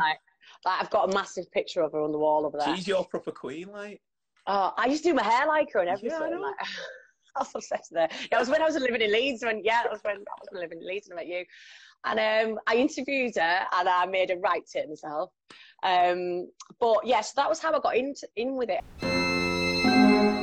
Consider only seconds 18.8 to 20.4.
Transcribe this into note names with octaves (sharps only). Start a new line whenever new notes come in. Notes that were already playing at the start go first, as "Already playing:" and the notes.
F2 E6 C7
G#3 C4 F#4 G6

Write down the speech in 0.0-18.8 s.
Right. Like I've got a massive picture of her on the wall over there. She's your proper queen, like. Oh, I used to do my hair like her and everything. Yeah, I like, I was obsessed her. Yeah, it was when I was living in Leeds. When yeah, that was when I was living in Leeds and I met you. And um, I interviewed her and I made her write it myself. Um, but yeah, so that was how I got in in with it.